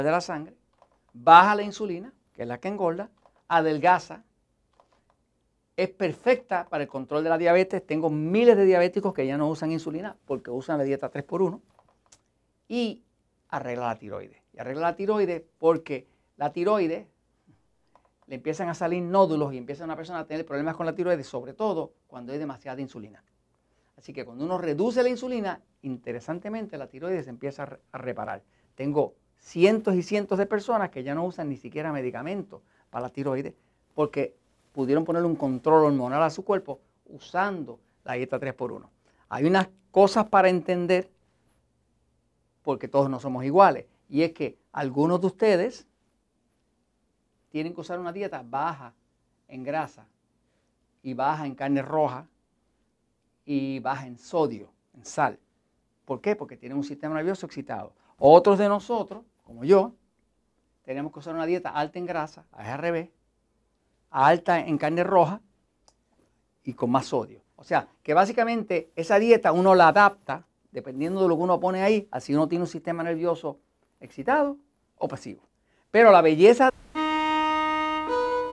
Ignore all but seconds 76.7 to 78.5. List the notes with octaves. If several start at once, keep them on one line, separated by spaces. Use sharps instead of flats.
D#4
B4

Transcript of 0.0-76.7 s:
de la sangre, baja la insulina, que es la que engorda, adelgaza, es perfecta para el control de la diabetes. Tengo miles de diabéticos que ya no usan insulina porque usan la dieta 3x1 y arregla la tiroides. Y arregla la tiroides porque la tiroides le empiezan a salir nódulos y empieza una persona a tener problemas con la tiroides, sobre todo cuando hay demasiada insulina. Así que cuando uno reduce la insulina, interesantemente la tiroides se empieza a reparar. Tengo cientos y cientos de personas que ya no usan ni siquiera medicamentos para la tiroides porque pudieron ponerle un control hormonal a su cuerpo usando la dieta 3x1. Hay unas cosas para entender porque todos no somos iguales y es que algunos de ustedes tienen que usar una dieta baja en grasa y baja en carne roja y baja en sodio, en sal. ¿Por qué? Porque tienen un sistema nervioso excitado. Otros de nosotros, como yo, tenemos que usar una dieta alta en grasa, ARB, alta en carne roja y con más sodio. O sea, que básicamente esa dieta uno la adapta dependiendo de lo que uno pone ahí, así uno tiene un sistema nervioso excitado o pasivo. Pero la belleza